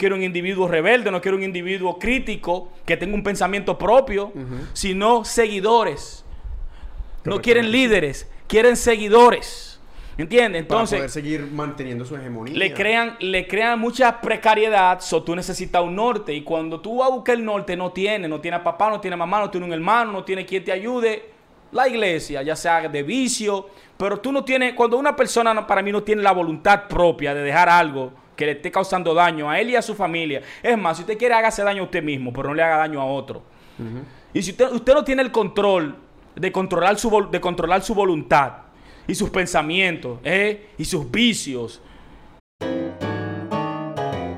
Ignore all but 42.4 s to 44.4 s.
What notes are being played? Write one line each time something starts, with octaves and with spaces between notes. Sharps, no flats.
F#2 E3 B3 C4 D#4 E4
G#2 E3 F#3 A3 D4 F#4
D#3 A3 D4 C#5 D#5 A5
C#3 D4 G#4 B4 D#5 G#5
F2 F#4 B4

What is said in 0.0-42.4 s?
quiero un individuo rebelde, no quiero un individuo crítico, que tenga un pensamiento propio, sino seguidores. No quieren líderes, quieren seguidores. ¿Entiendes? Entonces, para poder seguir manteniendo su hegemonía. le crean, le crean mucha precariedad, so tú necesitas un norte. Y cuando tú vas a buscar el norte, no tiene, no tiene a papá, no tiene mamá, no tiene un hermano, no tiene quien te ayude. La iglesia, ya sea de vicio, pero tú no tienes, cuando una persona para mí no tiene la voluntad propia de dejar algo que le esté causando daño a él y a su familia. Es más, si usted quiere, hágase daño a usted mismo, pero no le haga daño a otro. Y si usted, usted no tiene el control de controlar su, de controlar su voluntad y sus pensamientos ¿eh? y sus vicios,